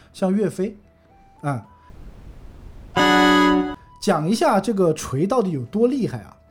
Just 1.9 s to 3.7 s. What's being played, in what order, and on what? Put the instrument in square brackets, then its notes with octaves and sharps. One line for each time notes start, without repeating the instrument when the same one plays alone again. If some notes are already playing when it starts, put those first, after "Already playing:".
[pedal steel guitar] F#3 D4 [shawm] G#4 [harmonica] F#5 B5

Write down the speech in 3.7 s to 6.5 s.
讲一下这个锤到底有多厉害啊？